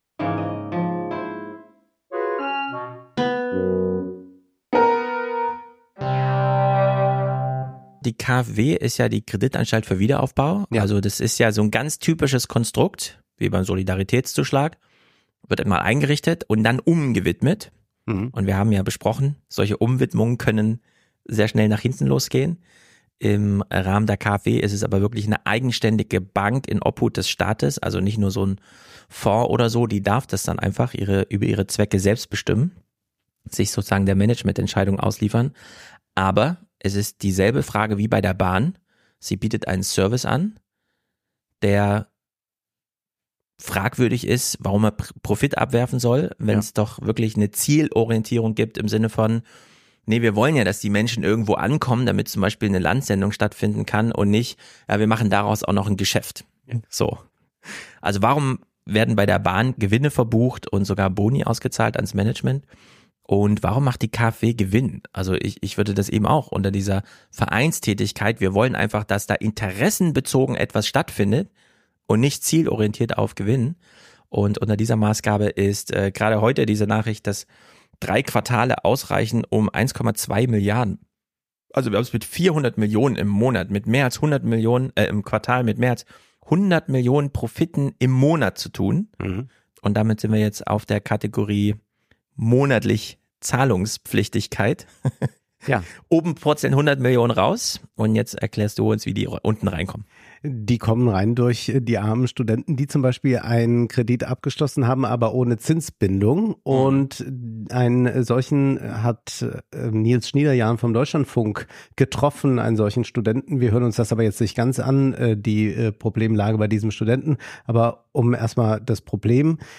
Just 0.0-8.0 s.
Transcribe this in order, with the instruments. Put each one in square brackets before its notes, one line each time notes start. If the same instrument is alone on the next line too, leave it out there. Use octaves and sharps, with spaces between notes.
[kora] G#2 C#3 E3 A#3
D#5
F3
E4 C5
[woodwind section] F4 F#4 G#4 B4 C#5
C#4 F6
B2
[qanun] B3
[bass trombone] F#2
[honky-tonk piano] B3 A#4
[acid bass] C3 [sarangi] G3